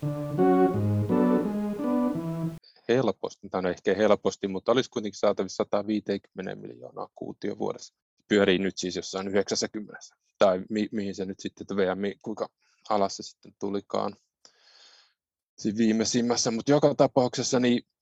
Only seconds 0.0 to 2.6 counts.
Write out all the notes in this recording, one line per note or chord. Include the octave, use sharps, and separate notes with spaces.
D3
F#3 C#4 F#4
G#2
F#3 B3 D4 A4
G#3
B3 D4
E3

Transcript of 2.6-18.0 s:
helposti, tai no ehkä helposti, mutta olisi kuitenkin saatavissa 150 miljoonaa kuutio vuodessa. Pyörii nyt siis jossain 90, tai mi- mihin se nyt sitten vielä, kuinka alas se sitten tulikaan siinä viimeisimmässä, mutta joka tapauksessa niin,